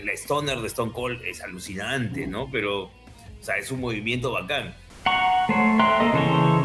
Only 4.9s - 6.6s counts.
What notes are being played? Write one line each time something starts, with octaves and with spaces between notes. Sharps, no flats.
F#5 A#5 C#6
A3 C5 C#5
E5 G5 A#5 C6 F#6
A#3 A4 D#5
C#3 E3 A4 C5 C#5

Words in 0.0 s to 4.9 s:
Stoner de Stone Cold es alucinante, ¿no? Pero, o sea, es un movimiento bacán.